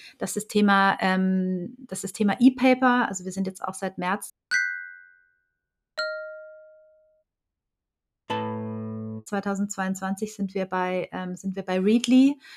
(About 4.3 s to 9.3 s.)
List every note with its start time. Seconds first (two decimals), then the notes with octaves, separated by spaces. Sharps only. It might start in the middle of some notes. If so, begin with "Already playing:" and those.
4.51 F#6 G6 B6 C7
5.98 D#5 F6
8.30 A2 B4 A5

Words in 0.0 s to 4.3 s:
dass das Thema, ähm, dass das Thema E-Paper, also wir sind jetzt auch seit März